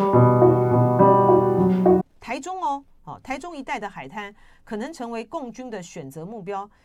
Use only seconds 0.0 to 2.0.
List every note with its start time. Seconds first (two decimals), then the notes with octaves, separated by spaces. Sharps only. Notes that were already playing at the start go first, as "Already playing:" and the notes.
Already playing: G3
0.13 B2
0.42 F#4
0.71 B2
0.99 G3
1.28 F#4
1.57 F#3
1.86 F#4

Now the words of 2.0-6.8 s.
台中哦，好，台中一带的海滩可能成为共军的选择目标。